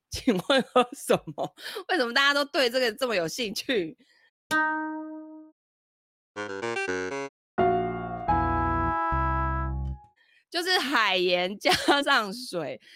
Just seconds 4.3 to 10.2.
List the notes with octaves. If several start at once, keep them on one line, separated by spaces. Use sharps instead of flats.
D#4
G#2
G2
A#2
G4
F#2
C#3
A#1 F#4 F5
A#1 E2 E3 E4 G#5
C2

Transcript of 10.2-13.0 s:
就是海盐加上水，